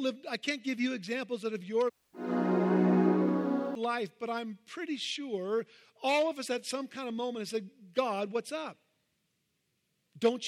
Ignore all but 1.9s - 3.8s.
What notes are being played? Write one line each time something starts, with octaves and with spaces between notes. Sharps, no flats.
F#3 B3 D#4 F4 F#4 G#4
B3 C#4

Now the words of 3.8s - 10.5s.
life, but I'm pretty sure all of us at some kind of moment have said, God, what's up? Don't